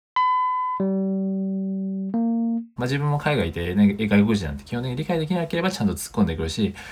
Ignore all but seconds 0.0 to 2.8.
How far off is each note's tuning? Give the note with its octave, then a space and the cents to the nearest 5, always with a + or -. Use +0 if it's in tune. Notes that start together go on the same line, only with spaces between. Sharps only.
B5 +35
G3 -30
A#3 -20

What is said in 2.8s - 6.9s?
まあ、自分も海外で、ね、外国人なんて基本的に理解できなければちゃんと突っ込んでくるし、